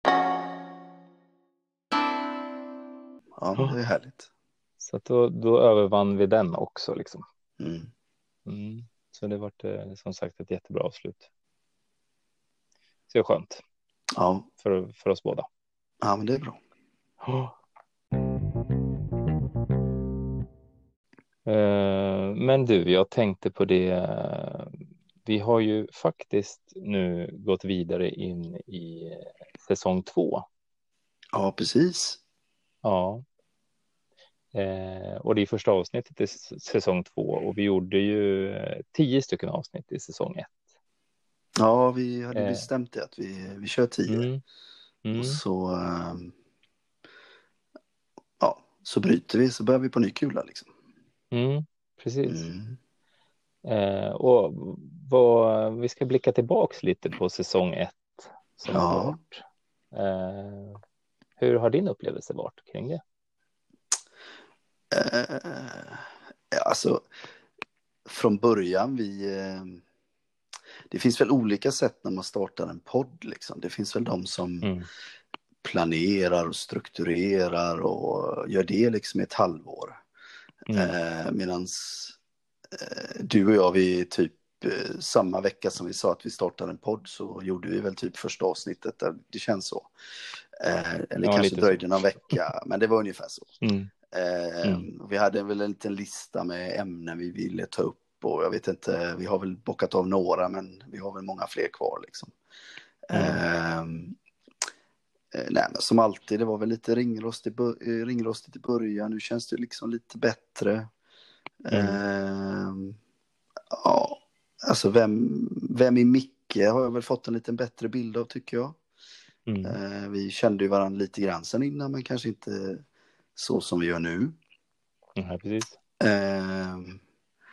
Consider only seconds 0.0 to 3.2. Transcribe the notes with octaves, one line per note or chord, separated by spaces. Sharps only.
F3 C#4 F#4
C4 D4 E4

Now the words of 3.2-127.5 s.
ja, det är härligt. Så att då, då övervann vi den också. Liksom. Mm. Mm. Så det vart eh, som sagt ett jättebra avslut. Så det är skönt Ja. för, för oss båda. ja, men det är bra. Eh, Men du, jag tänkte på det. eh, Vi har ju faktiskt nu gått vidare in i eh, säsong två. Ja, precis. Ja. Eh, Och det är första avsnittet i säsong två och vi gjorde ju eh, tio stycken avsnitt i säsong ett. Ja, vi hade Eh. bestämt det att vi, vi kör tio. Mm. Mm. Och så, ja, så bryter vi, så börjar vi på ny kula liksom. Mm. Precis. Mm. Eh, och vad, vi ska blicka tillbaks lite på säsong ett som Ja. har varit. Eh, hur har din upplevelse varit kring det? Eh, ja, alltså, från början vi... Eh, det finns väl olika sätt när man startar en podd. Liksom. Det finns väl de som Mm. planerar och strukturerar och gör det liksom i ett halvår. Mm. Eh, Medan eh, du och jag, vi typ eh, samma vecka som vi sa att vi startade en podd så gjorde vi väl typ första avsnittet. Där det känns så. Eh, eller Ja, kanske lite så. dröjde någon vecka, men det var ungefär så. Mm. Mm. Vi hade väl en liten lista med ämnen vi ville ta upp och jag vet inte, vi har väl bockat av några men vi har väl många fler kvar liksom. Mm. Eh, nej, men som alltid, det var väl lite ringrost i, bör- eh, ringrostigt i början, nu känns det liksom lite bättre. Mm. Eh, ja, alltså vem, vem är Micke har jag väl fått en lite bättre bild av tycker jag. Mm. Eh, vi kände ju varandra lite grann sen innan men kanske inte så som vi gör nu. Mm, precis. Eh,